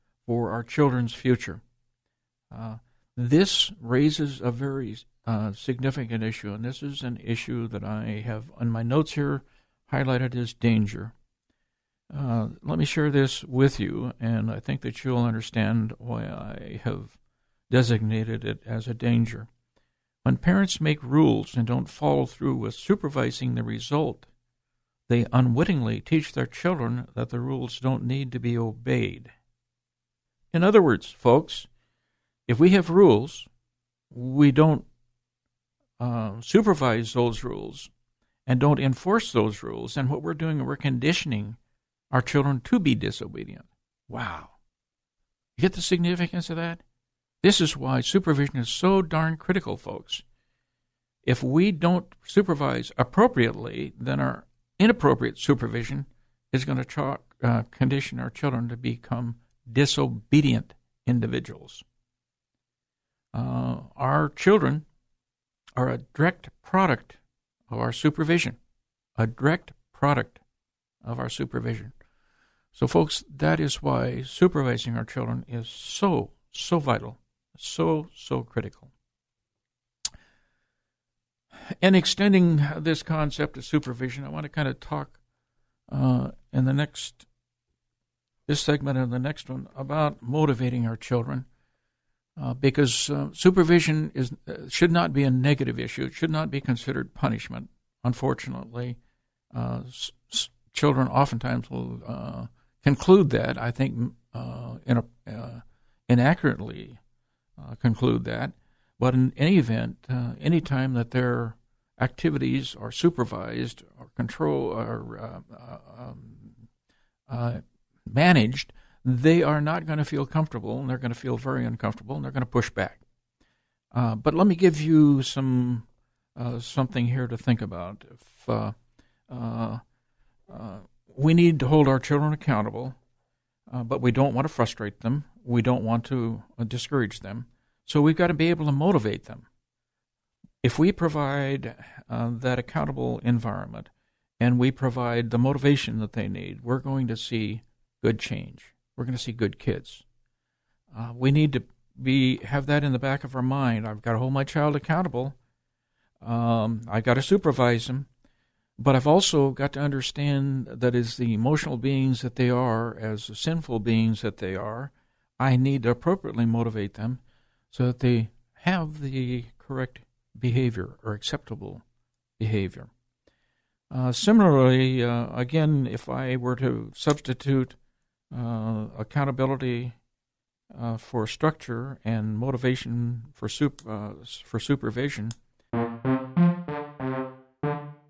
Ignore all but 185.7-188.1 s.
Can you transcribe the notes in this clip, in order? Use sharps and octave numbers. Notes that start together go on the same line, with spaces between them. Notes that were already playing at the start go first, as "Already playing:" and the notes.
A#2
C3
F3
D3
C3
D3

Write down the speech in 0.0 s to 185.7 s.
for our children's future. Uh, this raises a very uh, significant issue, and this is an issue that I have on my notes here highlighted as danger. Uh, let me share this with you, and I think that you'll understand why I have designated it as a danger. When parents make rules and don't follow through with supervising the result, they unwittingly teach their children that the rules don't need to be obeyed. In other words, folks, if we have rules, we don't uh, supervise those rules and don't enforce those rules, and what we're doing, we're conditioning our children to be disobedient. Wow. You get the significance of that? This is why supervision is so darn critical, folks. If we don't supervise appropriately, then our inappropriate supervision is going to uh, condition our children to become disobedient individuals. Uh, our children are a direct product of our supervision, a direct product of our supervision. So, folks, that is why supervising our children is so, so vital, so, so critical. And extending this concept of supervision, I want to kind of talk uh, in the next, this segment and the next one about motivating our children. Uh, because uh, supervision is uh, should not be a negative issue. It should not be considered punishment. Unfortunately, uh, s- children oftentimes will uh, conclude that. I think uh, in a, inaccurately conclude that. But in any event, any time that their activities are supervised or control or um, managed, they are not going to feel comfortable and they're going to feel very uncomfortable and they're going to push back. Uh, but let me give you some uh, something here to think about. If uh, uh, uh we need to hold our children accountable, uh, but we don't want to frustrate them. We don't want to discourage them. So we've got to be able to motivate them. If we provide that accountable environment and we provide the motivation that they need, we're going to see good change we're going to see good kids. Uh, we need to be have that in the back of our mind. I've got to hold my child accountable. Um, I got to supervise them, but I've also got to understand that as the emotional beings that they are, as sinful beings that they are, I need to appropriately motivate them so that they have the correct behavior or acceptable behavior. Uh, similarly, uh, again, if I were to substitute accountability uh, for structure and motivation for sup- uh, for supervision